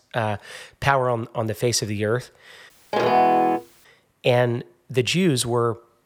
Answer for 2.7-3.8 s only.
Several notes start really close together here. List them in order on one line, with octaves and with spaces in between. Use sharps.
G#3 B2 D#3 E3 B3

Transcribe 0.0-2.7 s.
uh, power on, on the face of the earth.